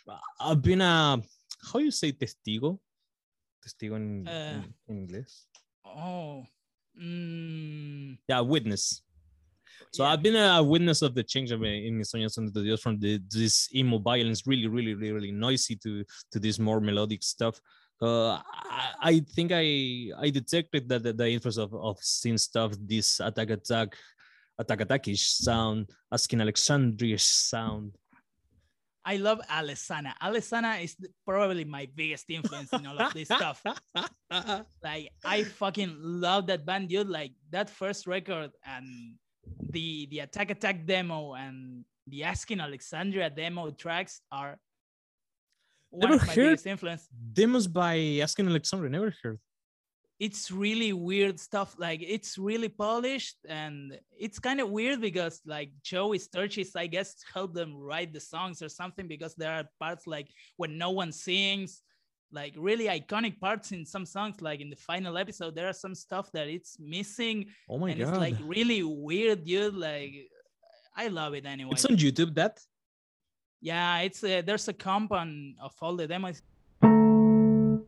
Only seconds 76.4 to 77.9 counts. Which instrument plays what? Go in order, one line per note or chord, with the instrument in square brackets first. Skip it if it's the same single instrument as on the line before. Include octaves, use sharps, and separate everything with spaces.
[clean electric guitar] D2 A3 A4 A#5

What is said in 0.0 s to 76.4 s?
I've been a how you say testigo, testigo in, Uh, in, English. Oh, mm, Yeah, witness. So yeah. I've been a witness of the change of, in Mis Sueños Son de Dios from the, this emo violence, really, really, really, really noisy to to this more melodic stuff. Uh, I, I think I I detected that the, the influence of of scene stuff, this attack attack, attack attackish sound, Asking Alexandria sound. I love Alesana. Alesana is probably my biggest influence in all of this stuff. Like I fucking love that band, dude. Like that first record and the the Attack Attack demo and the Asking Alexandria demo tracks are Never of my heard- biggest influence. Demos by Asking Alexandria, never heard. it's really weird stuff. Like it's really polished, and it's kind of weird because like Joey Sturgis, I guess, helped them write the songs or something because there are parts like when no one sings, like really iconic parts in some songs. Like in the final episode, there are some stuff that it's missing, Oh my and god. it's like really weird, dude. Like I love it anyway. it's on YouTube that? Yeah, it's uh, there's a comp on of all the demos.